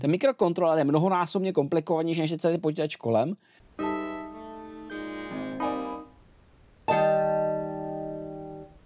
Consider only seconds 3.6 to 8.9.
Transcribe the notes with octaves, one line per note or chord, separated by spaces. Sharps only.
G3 G#3 D#4 A4 B4 E5
A3
A#2 G#3 D#4 G6
G#1 C4
G3 A#3 D#4 D5 G#5 B5
D#3 G3 D#5 A5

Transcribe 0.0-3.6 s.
Ten mikrokontroler je mnohonásobně komplikovanější než celý počítač kolem,